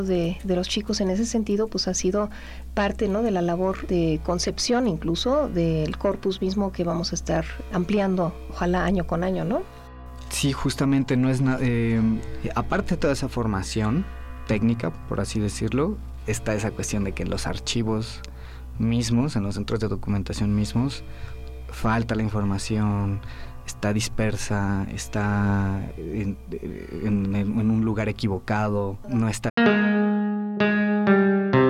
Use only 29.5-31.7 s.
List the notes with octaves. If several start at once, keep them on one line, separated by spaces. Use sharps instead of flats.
A#3
G#3
G#3
G3
C3